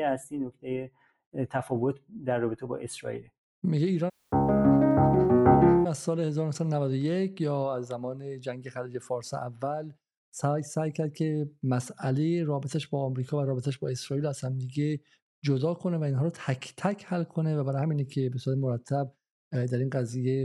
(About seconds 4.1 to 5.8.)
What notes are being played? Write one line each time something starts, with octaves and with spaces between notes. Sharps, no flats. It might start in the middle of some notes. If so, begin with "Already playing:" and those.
C#2
G#3
C#3
D#4
C#2
F#3
B2
C#2
F3